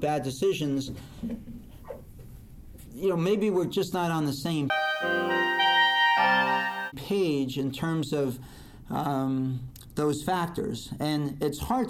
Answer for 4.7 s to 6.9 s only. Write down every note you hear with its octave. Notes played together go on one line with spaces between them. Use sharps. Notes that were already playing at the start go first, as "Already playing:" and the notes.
Already playing: D#5 G5
G2 F3 C4
G5 A#5
G5 A#5
C3 G3 C4 F5 A5
G5 A#5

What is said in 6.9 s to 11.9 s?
page in terms of um, those factors. And it's hard